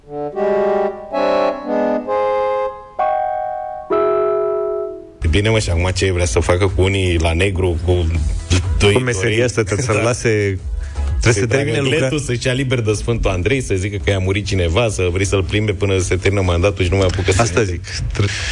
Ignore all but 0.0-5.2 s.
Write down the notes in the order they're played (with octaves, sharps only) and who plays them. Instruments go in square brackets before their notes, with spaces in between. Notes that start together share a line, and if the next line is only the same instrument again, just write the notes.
[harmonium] D3
G3 G#3 F#4 G4
G3 C4 D4 C#5 E5 G#5
G#3 B3 D4
G#4 C5
[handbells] D#5 F#5 G5 C#6
E4 F#4 G#4 E5 E6